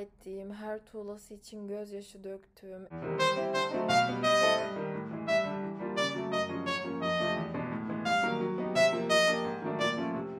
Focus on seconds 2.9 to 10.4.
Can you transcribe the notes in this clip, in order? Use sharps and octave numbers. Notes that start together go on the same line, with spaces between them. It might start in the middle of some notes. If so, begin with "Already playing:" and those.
Already playing: E2
C3 D#3 G3
G3 C5
C4 E4 G4
D3 C5
F#3 A3 C4 D#4
B2 F5
G3 B3
G3 D#5
C4 E4 A4
G2
D#3 G3
A2
E3 G#3
G2 E5
D3 G3
E3
G3 A#3 D4 F4
C#3 D5
F#3 A3
F#2 D#5
D3 F3 G#3 C#4
G#2 C#5
F3 A#3 C#4
F2 D#5
C3 F3 A3 D4
E2
B2 G#3 B3 D4
A2
E3 G#3 B3
G2 F5
D#3 F#3 A#3
F#3
B3 D#4 G4
C3 E5
F3 A#3
F3 D#5
A#3 D4 G4
G#2
D#3 F#3 A3 D4
A#2 D5
F3 A3 C#4 F4
C3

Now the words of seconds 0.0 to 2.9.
ettiğim, her tuğlası için gözyaşı döktüğüm,